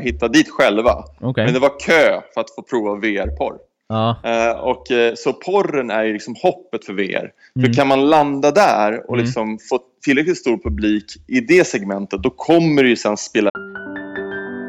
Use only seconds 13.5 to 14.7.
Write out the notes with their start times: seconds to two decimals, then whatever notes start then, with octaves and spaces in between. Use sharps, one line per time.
13.55 G3 F6
13.75 F#6
13.86 D4
13.96 A6
14.16 G3 A6
14.31 G6
14.46 B3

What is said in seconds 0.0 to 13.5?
hitta dit själva. Okay. Men det var kö för att få prova VR-porr. Ja. Uh, och, uh, så porren är ju liksom hoppet för VR. Mm. För kan man landa där och mm. liksom få tillräckligt stor publik i det segmentet då kommer det ju sen spela